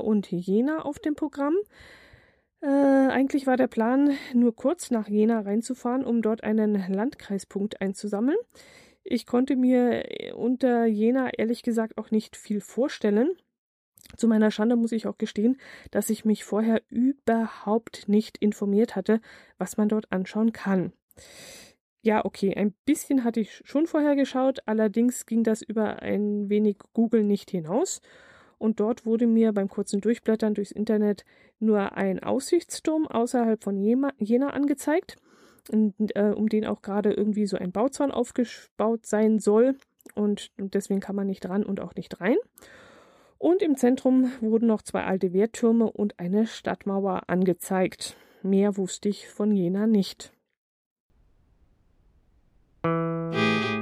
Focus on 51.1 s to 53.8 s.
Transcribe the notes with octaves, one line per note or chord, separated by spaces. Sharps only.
E3
A2 G4 G#4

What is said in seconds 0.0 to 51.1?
und Jena auf dem Programm. Äh, eigentlich war der Plan, nur kurz nach Jena reinzufahren, um dort einen Landkreispunkt einzusammeln. Ich konnte mir unter Jena ehrlich gesagt auch nicht viel vorstellen. Zu meiner Schande muss ich auch gestehen, dass ich mich vorher überhaupt nicht informiert hatte, was man dort anschauen kann. Ja, okay, ein bisschen hatte ich schon vorher geschaut, allerdings ging das über ein wenig Google nicht hinaus und dort wurde mir beim kurzen Durchblättern durchs Internet nur ein Aussichtsturm außerhalb von Jena angezeigt, äh, um den auch gerade irgendwie so ein Bauzaun aufgebaut sein soll und, und deswegen kann man nicht ran und auch nicht rein. Und im Zentrum wurden noch zwei alte Wehrtürme und eine Stadtmauer angezeigt. Mehr wusste ich von Jena nicht.